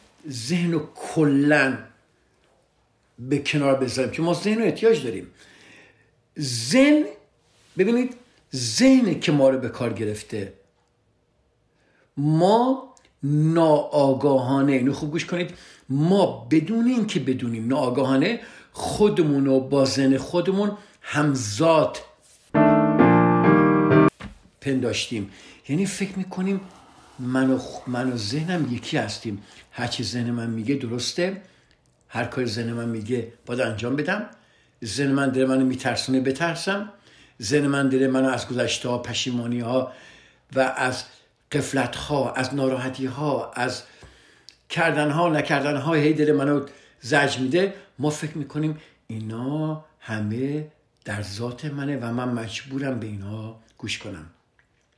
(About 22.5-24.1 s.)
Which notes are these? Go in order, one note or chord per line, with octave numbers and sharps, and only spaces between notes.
D#3 A3 D4 A4
A#2 F3 A#3 D4
D#3 G3 A#3
C3 D#3 G3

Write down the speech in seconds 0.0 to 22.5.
ذهن رو کلا به کنار بذاریم که ما ذهن رو احتیاج داریم. ذهن ببینید ذهنه که ما رو به کار گرفته. ما ناآگاهانه اینو خوب گوش کنید ما بدون اینکه بدونیم ناآگاهانه خودمون رو با ذهن خودمون همزاد